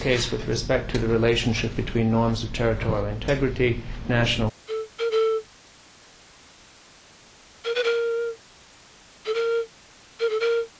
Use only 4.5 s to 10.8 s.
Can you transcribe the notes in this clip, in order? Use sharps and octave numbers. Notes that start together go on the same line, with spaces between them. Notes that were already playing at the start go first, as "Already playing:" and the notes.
A4
A#4
A4
A#4
B4
A#4
A4
A#4
A#4
A4
A#4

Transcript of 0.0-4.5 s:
case with respect to the relationship between norms of territorial integrity, national